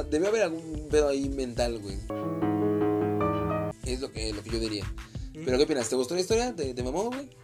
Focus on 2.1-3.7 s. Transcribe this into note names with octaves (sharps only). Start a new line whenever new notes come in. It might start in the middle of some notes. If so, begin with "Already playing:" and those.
Already playing: G#2 C#5 C#6
E3
G#2
G#3
G#2
G#2
E2 D5 D6
E2
D#5 D#6